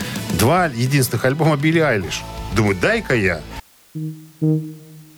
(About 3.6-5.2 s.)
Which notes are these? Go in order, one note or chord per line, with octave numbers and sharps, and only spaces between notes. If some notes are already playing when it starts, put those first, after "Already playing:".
D#3
D#3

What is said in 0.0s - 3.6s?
Два единственных альбома Билли Айлиш. Думаю, дай-ка я